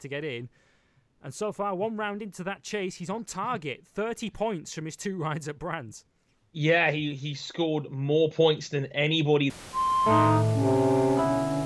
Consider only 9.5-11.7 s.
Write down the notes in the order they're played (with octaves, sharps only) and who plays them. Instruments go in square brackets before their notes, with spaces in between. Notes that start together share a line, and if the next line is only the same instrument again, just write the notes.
[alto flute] C6
[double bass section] A2 D#3 [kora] A3 D4 [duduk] D#4
[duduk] C3 [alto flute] C#4
[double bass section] B2 D3 [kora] B3 E4